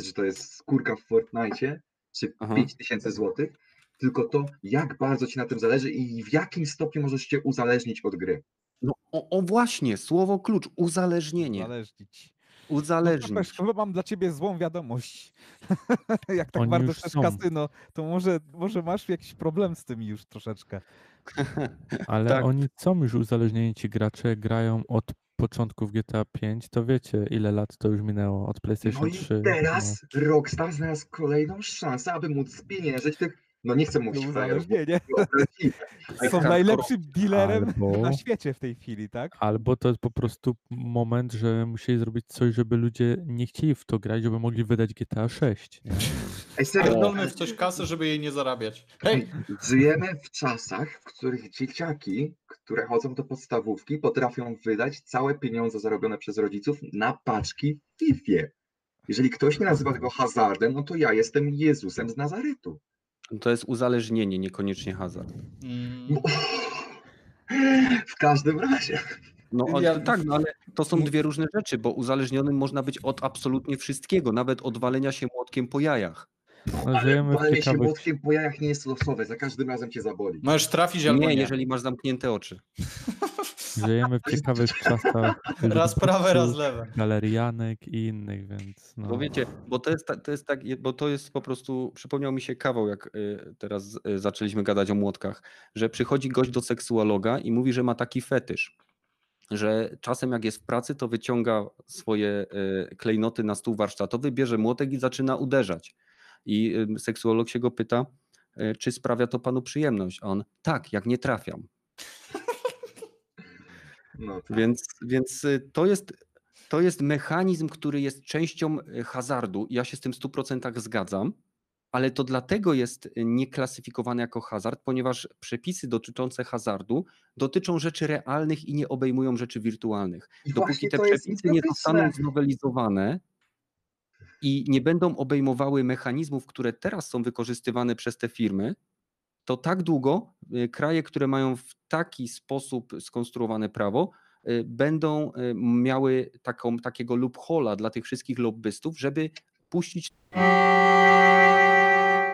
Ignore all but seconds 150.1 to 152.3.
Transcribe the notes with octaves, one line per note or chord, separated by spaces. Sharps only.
F#3 G4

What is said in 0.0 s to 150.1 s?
czy to jest skórka w Fortnite, czy Aha. 5000 złotych, tylko to, jak bardzo ci na tym zależy i w jakim stopniu możesz się uzależnić od gry. no, o, o właśnie, słowo klucz, uzależnienie. Zależnić. Uzależnić. No, chyba mam dla ciebie złą wiadomość. Jak tak Oni bardzo chcesz są. kasyno, to może, może masz jakiś problem z tym już troszeczkę. Ale Tak. oni są już uzależnieni, ci gracze grają od początków GTA 5, to wiecie ile lat to już minęło od No PlayStation i 3. teraz Rockstar znalazł kolejną szansę, aby móc spieniężyć tych, no nie chcę mówić frajerów, bo Uzależnienie. to obraźliwe. Są najlepszym dealerem Albo- na świecie w tej chwili, tak? Albo to jest po prostu moment, że musieli zrobić coś, żeby ludzie nie chcieli w to grać, żeby mogli wydać GTA 6. Nie? Ej, serio, w coś kasę, żeby jej nie zarabiać. Hej! Żyjemy w czasach, w których dzieciaki, które chodzą do podstawówki, potrafią wydać całe pieniądze zarobione przez rodziców na paczki w FIFA. Jeżeli ktoś nie nazywa tego hazardem, no to ja jestem Jezusem z Nazaretu. To jest uzależnienie, niekoniecznie hazard. Mm, w każdym razie. No ale Ja- tak, no ale to są dwie różne rzeczy, bo uzależnionym można być od absolutnie wszystkiego, nawet od walenia się młotkiem po jajach. No, w Walenie się młotkiem po jajach nie jest losowe, za każdym razem cię zaboli. Możesz trafić albo Nie, nie. jeżeli masz zamknięte oczy. Żyjemy w ciekawych czasach. Raz prawe, raz lewe. Galerianek i innych, więc no. Bo wiecie, bo to jest, to jest tak, bo to jest po prostu, przypomniał mi się kawał, jak y, teraz y, zaczęliśmy gadać o młotkach, że przychodzi gość do seksuologa i mówi, że ma taki fetysz, że czasem jak jest w pracy, to wyciąga swoje y, klejnoty na stół warsztatowy, bierze młotek i zaczyna uderzać. I seksuolog się go pyta, czy sprawia to panu przyjemność? A on, tak, jak nie trafiam. No, tak. Więc, więc y, to jest, to jest mechanizm, który jest częścią y, hazardu. Ja się z tym w 100% zgadzam, ale to dlatego jest y, nieklasyfikowany jako hazard, ponieważ przepisy dotyczące hazardu dotyczą rzeczy realnych i nie obejmują rzeczy wirtualnych. I Dopóki te przepisy nie zostaną znowelizowane i nie będą obejmowały mechanizmów, które teraz są wykorzystywane przez te firmy, to tak długo y, kraje, które mają w taki sposób skonstruowane prawo, y, będą y, miały taką, takiego loophola dla tych wszystkich lobbystów, żeby puścić